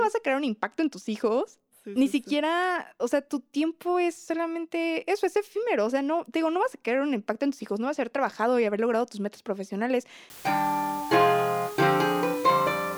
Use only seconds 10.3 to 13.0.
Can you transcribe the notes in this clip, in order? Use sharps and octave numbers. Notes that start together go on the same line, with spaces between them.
D#3 G3 D4 G5
C3 F3 G#3 C4 F4 G#4
D3 F3 C4 G4
G#4
B4
F2 D3 G3 C5
D5